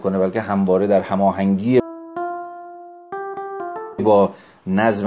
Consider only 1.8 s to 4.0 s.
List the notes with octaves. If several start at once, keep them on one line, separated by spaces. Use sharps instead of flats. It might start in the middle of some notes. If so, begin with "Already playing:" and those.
Already playing: E4
F4
G4
G4
F4
A4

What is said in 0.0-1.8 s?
کنه بلکه همواره در هماهنگی